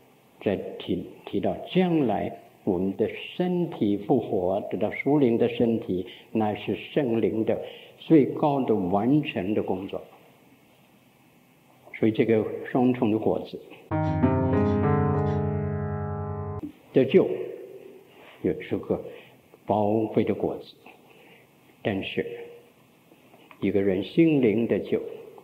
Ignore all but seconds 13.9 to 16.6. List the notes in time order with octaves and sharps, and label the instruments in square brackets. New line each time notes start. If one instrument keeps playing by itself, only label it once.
[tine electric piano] G2 [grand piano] D#3
[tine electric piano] F2
[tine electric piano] G2 [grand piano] C3
[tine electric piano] F2
[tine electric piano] G2 [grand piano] G#3
[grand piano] D3
G#3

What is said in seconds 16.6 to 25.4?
的救，也是个宝贵的果子，但是。一个人心灵的救，